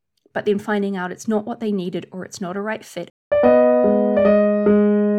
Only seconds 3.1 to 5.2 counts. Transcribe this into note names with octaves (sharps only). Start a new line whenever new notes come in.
D5
B3 D#5
G#3
D5
G#3 D#5
G#3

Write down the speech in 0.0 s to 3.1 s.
but then finding out it's not what they needed or it's not a right fit